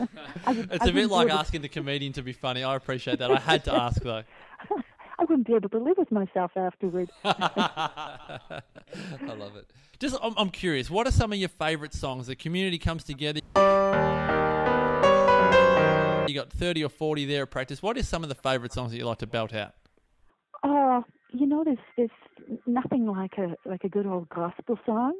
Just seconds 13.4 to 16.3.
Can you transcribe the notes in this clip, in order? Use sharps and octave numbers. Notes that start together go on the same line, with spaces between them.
G3 D5
D#2
D#3
B3
G3 C#5
B4
F#2
C5
D#3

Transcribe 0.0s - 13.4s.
it's a bit like asking the comedian to be funny. I appreciate that. I had to ask though. Wouldn't be able to live with myself afterwards. I love it. Just, I'm, I'm, curious. What are some of your favourite songs? The community comes together.